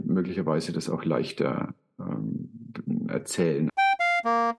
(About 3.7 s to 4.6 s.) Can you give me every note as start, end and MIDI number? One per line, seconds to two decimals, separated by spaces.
3.78 3.93 79
4.00 4.19 77
4.25 4.50 58